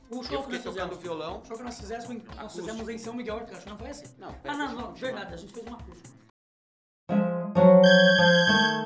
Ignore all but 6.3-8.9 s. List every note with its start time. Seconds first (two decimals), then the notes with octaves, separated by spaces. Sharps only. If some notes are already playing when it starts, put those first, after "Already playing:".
7.09 F3 G#3 E5
7.55 F3 F#3 F#4
7.83 G6 G#6
8.18 F3
8.47 D#3 A3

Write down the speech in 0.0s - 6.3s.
O eu show que fiquei nós tocando fizemos. violão. O show que nós fizemos, em- nós Acústico. fizemos em São Miguel Arcanjo, não foi esse? Não, Ah, não, eu não, verdade, a gente fez uma acústico.